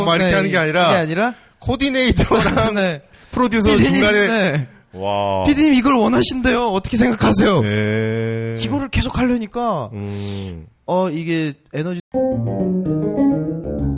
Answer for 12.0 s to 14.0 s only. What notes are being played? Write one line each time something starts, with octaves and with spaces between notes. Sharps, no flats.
C4
A#2
G2
F#3
D#3
G#3
C#4
D#3
E3
D2
C#2